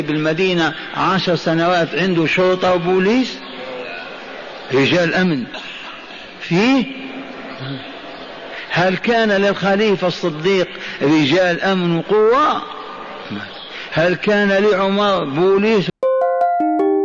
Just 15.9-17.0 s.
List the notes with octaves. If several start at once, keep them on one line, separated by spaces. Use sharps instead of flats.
C5
F5
F5
D#4
G4